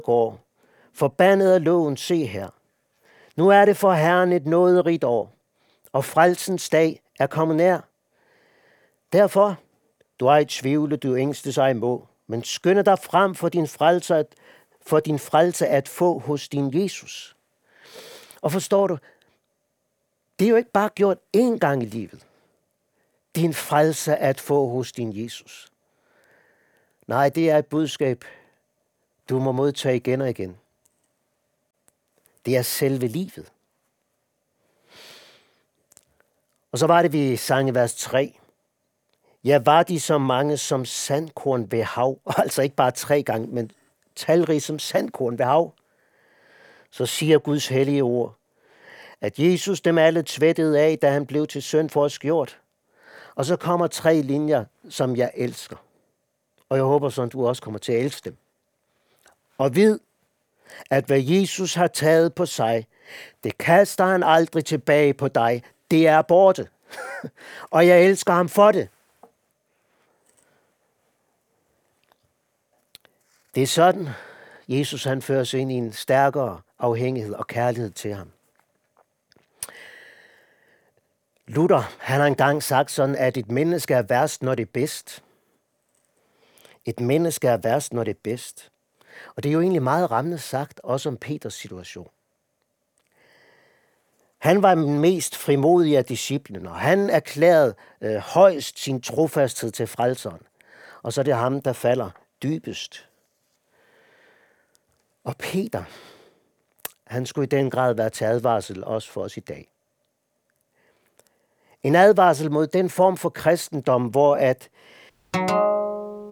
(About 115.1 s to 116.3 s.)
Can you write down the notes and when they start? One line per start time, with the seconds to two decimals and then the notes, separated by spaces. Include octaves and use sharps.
115.34 F#3
115.48 G#3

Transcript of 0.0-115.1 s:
går, forbandet af loven, se her. Nu er det for Herren et nåderigt år, og frelsens dag er kommet nær. Derfor du er i tvivl, du ængste sig må, men skynde dig frem for din frelse at, for din frelse at få hos din Jesus. Og forstår du, det er jo ikke bare gjort én gang i livet. Din frelse at få hos din Jesus. Nej, det er et budskab, du må modtage igen og igen. Det er selve livet. Og så var det, vi sang i vers 3. Ja, var de så mange som sandkorn ved hav, altså ikke bare tre gange, men talrige som sandkorn ved hav, så siger Guds hellige ord, at Jesus dem alle tvættede af, da han blev til synd for os gjort. Og så kommer tre linjer, som jeg elsker. Og jeg håber sådan, du også kommer til at elske dem. Og vid, at hvad Jesus har taget på sig, det kaster han aldrig tilbage på dig. Det er borte. og jeg elsker ham for det. Det er sådan, Jesus han fører sig ind i en stærkere afhængighed og kærlighed til ham. Luther, han har engang sagt sådan, at et menneske er værst, når det er bedst. Et menneske er værst, når det er bedst. Og det er jo egentlig meget rammende sagt, også om Peters situation. Han var den mest frimodige af disciplen, og han erklærede øh, højst sin trofasthed til frelseren. Og så er det ham, der falder dybest. Og Peter, han skulle i den grad være til advarsel også for os i dag. En advarsel mod den form for kristendom, hvor at